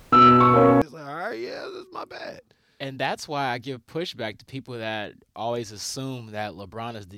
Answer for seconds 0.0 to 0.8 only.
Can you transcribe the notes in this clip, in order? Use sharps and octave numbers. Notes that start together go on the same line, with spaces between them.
B2 E6
C#6
A#3 C#4